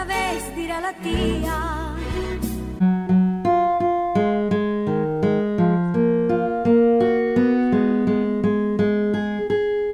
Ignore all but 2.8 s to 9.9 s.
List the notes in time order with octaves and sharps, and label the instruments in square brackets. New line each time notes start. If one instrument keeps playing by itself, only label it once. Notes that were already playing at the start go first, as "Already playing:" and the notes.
Already playing: [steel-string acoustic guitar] F#3
F#3
F4
F4
G#3
G#3
D#3
G#3
F3
A#3
F4
A#3
F#4
B3
G#3
G#3
G#3
G#3
G#4
G#4